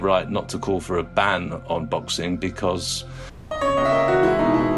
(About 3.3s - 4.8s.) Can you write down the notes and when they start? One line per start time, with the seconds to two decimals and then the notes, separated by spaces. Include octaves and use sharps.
3.51 D#5
3.61 C#3 C#5
3.77 C#2 D#5
3.85 E5
3.92 A#3 D#5
4.08 E3 F#4
4.23 G#3 E4
4.39 B2 D#4
4.54 B2 E4